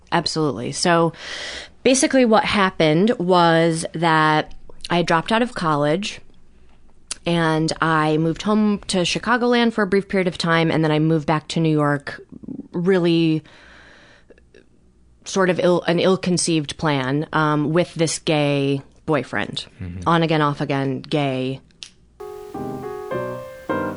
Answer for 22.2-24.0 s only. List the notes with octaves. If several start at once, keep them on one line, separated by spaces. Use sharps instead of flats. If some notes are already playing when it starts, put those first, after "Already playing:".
Already playing: F#4 G#4
F1 E2 C3 D#3 G#3 G4
F#4 G#4
B1 B2 F#3 C5 D5
G2 D#3 G3 B3 A#4 C5